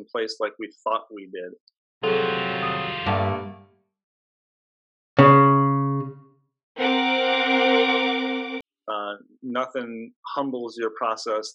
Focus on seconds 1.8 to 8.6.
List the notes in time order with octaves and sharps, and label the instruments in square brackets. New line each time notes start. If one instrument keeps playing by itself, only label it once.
[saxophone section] C3 F#3 [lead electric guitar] G3 F4 [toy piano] G#4 A4
[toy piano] D#6
[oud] G2 [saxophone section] D3 A3 A#3 [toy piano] F#5 A5 D6
[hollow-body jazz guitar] C#3
[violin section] C4 A#4 F#5 D6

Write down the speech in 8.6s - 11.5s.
Uh, nothing humbles your process